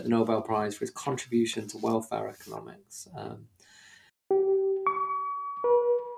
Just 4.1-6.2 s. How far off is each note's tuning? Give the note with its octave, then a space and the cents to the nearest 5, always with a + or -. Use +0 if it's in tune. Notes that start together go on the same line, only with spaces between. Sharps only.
G4 -20
C#6 +40
B4 -40